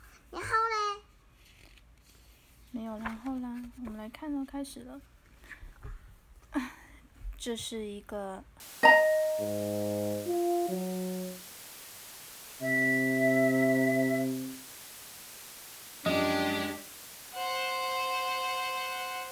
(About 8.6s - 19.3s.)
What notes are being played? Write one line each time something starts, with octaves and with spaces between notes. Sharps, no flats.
D#5 A#5
G#2
F4
F#3
C3 E5
F#2 F3 G#3 D4 G4 D#5
C5 F#5